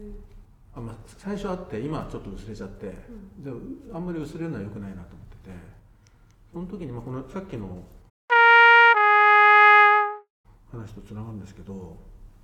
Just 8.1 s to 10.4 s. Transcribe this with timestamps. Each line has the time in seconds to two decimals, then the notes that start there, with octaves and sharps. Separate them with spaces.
8.31 A#4
8.95 G#4